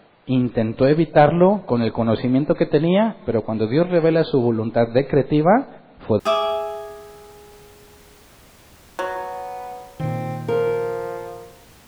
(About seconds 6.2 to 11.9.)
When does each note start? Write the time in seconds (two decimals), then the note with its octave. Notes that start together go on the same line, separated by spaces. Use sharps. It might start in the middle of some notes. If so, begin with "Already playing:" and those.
6.25 G#4 E5 D6
8.99 F#3 B3
10.00 A#2 D#3 C4
10.48 F3 A#4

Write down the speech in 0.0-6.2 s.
intentó evitarlo con el conocimiento que tenía, pero cuando Dios revela su voluntad decretiva, fue